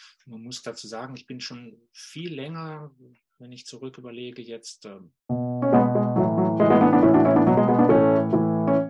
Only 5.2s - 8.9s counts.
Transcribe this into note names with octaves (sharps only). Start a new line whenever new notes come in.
B2
C#4
B2 G#3 B3
G#3
A2 E3 F#3
F#3
A2 E3 G#3
G#3 B3
B3 D4
B3 D4
A2 E3 C#4 E4
D4 F#4
C#4 E4
B3 D4
B2 F#3
G#3
G#3 B3
B3 D4
A2 E3 A3 C#4
A2 E3
C#4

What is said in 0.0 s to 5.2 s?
Man muss dazu sagen, ich bin schon viel länger, wenn ich zurück überlege, jetzt äh,